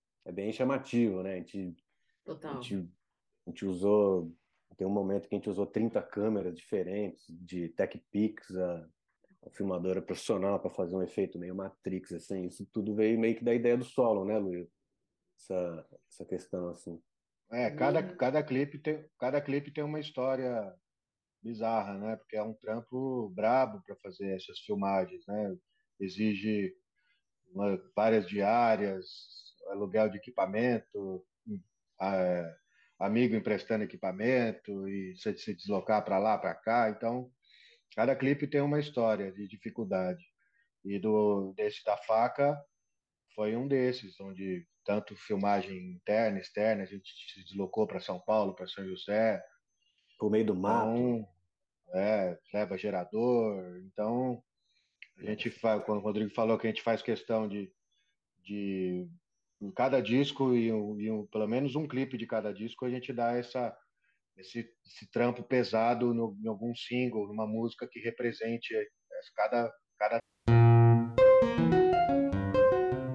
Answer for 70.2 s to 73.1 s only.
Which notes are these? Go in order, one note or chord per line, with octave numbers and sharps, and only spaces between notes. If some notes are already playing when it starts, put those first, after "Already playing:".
A#2
C5
A#3
E3
F#4
F5
C#4
G2
C5
F#4
C3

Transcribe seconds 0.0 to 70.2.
é bem chamativo, né, a gente, a Total. gente a gente usou, tem um momento que a gente usou 30 câmeras diferentes, de TechPix, a, a filmadora profissional, para fazer um efeito meio Matrix, assim. Isso tudo veio meio que da ideia do solo, né, Luiz? Essa, essa questão, assim. É, cada, Bem, cada clipe tem, cada clipe tem uma história bizarra, né? Porque é um trampo brabo para fazer essas filmagens, né? Exige uma- várias diárias, aluguel de equipamento, a- amigo emprestando equipamento e você se deslocar para lá, para cá. Então, cada clipe tem uma história de dificuldade. E do desse da faca foi um desses, onde tanto filmagem interna, externa, a gente se deslocou para São Paulo, para São José. Por meio do mato, Então, é, leva gerador. Então, a gente faz, quando o Rodrigo falou que a gente faz questão de, de em cada disco e, um- e um- pelo menos um clipe de cada disco, a gente dá essa, esse, esse trampo pesado no, em algum single, numa música que represente esse- cada, cada